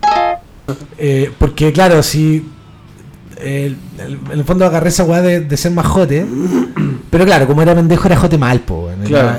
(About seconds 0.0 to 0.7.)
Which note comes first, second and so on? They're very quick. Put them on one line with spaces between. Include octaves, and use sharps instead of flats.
G#5 A4 D#5 F4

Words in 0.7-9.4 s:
eh, porque claro, si el- el- en el fondo agarré esa weá de, de ser más jote. Pero claro, como era pendejo, era jote mal, po, Era, Claro.